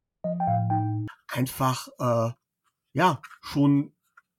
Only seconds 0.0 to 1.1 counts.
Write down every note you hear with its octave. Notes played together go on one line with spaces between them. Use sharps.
F3 D#5
G5
A2 F5
D#4 G5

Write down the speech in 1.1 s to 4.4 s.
einfach äh, ja schon